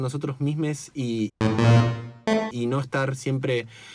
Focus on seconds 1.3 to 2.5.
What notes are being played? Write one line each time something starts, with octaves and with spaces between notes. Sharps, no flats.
A2
A#2
A3